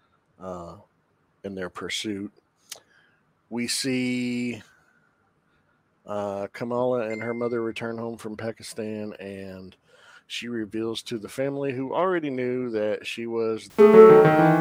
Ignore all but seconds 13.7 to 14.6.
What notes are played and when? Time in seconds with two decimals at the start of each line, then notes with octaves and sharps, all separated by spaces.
13.78 A3 G#4
13.94 F#3 A4
14.09 D#3
14.25 D#3
14.39 E3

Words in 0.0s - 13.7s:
uh, in their pursuit. We see Uh, Kamala and her mother return home from Pakistan, and she reveals to the family, who already knew that she was